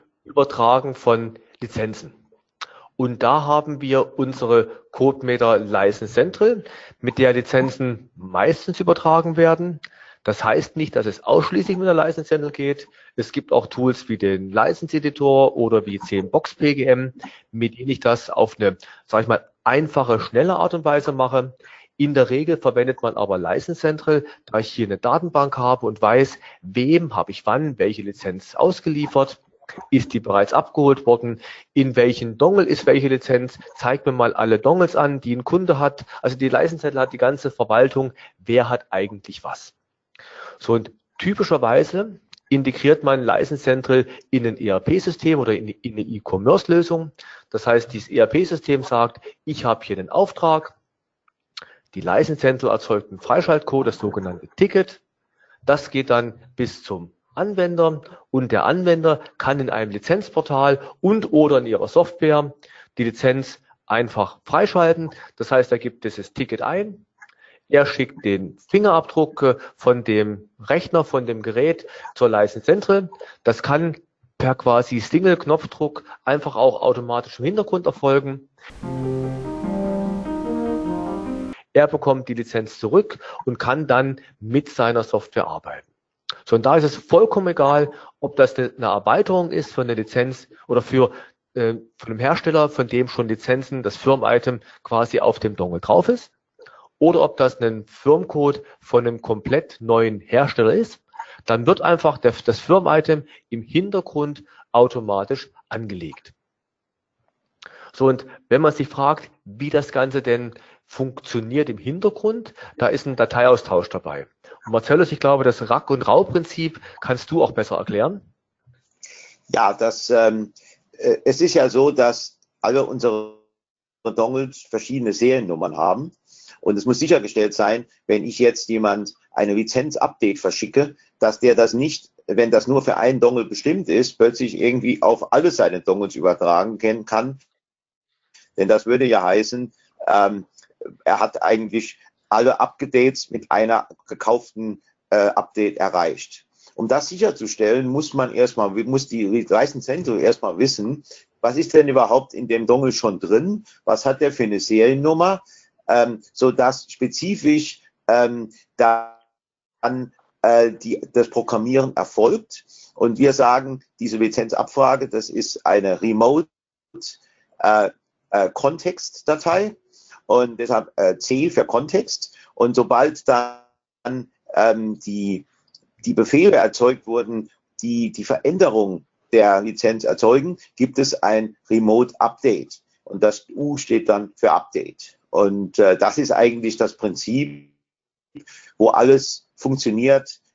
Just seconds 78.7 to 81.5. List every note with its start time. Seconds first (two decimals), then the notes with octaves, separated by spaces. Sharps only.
78.83 C3 F3
79.03 G4
79.24 G4
79.44 D#4
79.63 F3 G3
79.84 F3
80.05 F3
80.25 D#4
80.45 A#3 D#4
80.66 D#4
80.85 F3 D#4
81.06 G3
81.26 C4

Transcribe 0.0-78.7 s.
Übertragen von Lizenzen. Und da haben wir unsere CodeMeter License Central, mit der Lizenzen meistens übertragen werden. Das heißt nicht, dass es ausschließlich mit der License Central geht. Es gibt auch Tools wie den License Editor oder wie 10 Box PGM, mit denen ich das auf eine, sag ich mal, einfache, schnelle Art und Weise mache. In der Regel verwendet man aber License Central, da ich hier eine Datenbank habe und weiß, wem habe ich wann welche Lizenz ausgeliefert. Ist die bereits abgeholt worden? In welchen Dongle ist welche Lizenz? Zeigt mir mal alle Dongles an, die ein Kunde hat. Also die License hat die ganze Verwaltung. Wer hat eigentlich was? So und typischerweise integriert man License in ein ERP-System oder in, in eine E-Commerce-Lösung. Das heißt, dieses ERP-System sagt, ich habe hier den Auftrag, die License Central erzeugt einen Freischaltcode, das sogenannte Ticket. Das geht dann bis zum Anwender und der Anwender kann in einem Lizenzportal und oder in ihrer Software die Lizenz einfach freischalten. Das heißt, er gibt dieses Ticket ein, er schickt den Fingerabdruck äh, von dem Rechner, von dem Gerät zur License. Das kann per quasi Single-Knopfdruck einfach auch automatisch im Hintergrund erfolgen.